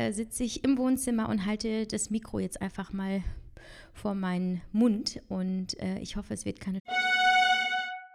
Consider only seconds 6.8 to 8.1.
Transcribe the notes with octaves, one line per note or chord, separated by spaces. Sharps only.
F#5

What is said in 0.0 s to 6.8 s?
äh, sitze ich im Wohnzimmer und halte das Mikro jetzt einfach mal vor meinen Mund. Und äh, ich hoffe, es wird keine